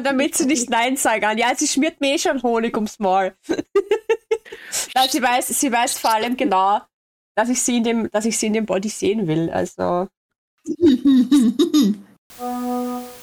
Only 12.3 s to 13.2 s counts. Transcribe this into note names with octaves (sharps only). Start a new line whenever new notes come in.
B3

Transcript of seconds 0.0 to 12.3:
damit sie nicht Nein sagen. Ja, sie schmiert mir eh schon Honig ums Maul. Nein, sie weiß, sie weiß vor allem genau, dass ich sie in dem, dass ich sie in dem Body sehen will. Also. The